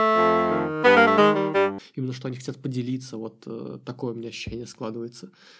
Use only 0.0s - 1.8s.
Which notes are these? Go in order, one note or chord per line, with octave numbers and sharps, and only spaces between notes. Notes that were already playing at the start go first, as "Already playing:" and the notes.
Already playing: A3
F2
D#3
G2 B3
A#3
A3
D#3 G#3
G3
G2 G3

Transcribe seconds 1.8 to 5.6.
Именно что они хотят поделиться. Вот э, такое у меня ощущение складывается.